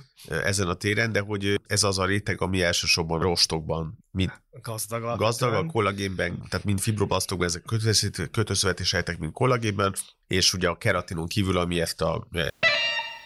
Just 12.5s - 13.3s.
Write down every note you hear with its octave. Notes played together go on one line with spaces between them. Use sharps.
E5
D5
A#5